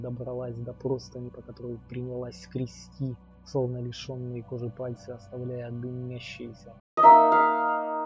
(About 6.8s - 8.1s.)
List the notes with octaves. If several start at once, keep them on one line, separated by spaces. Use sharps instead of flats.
D#5
A#3 D#4 E5
F5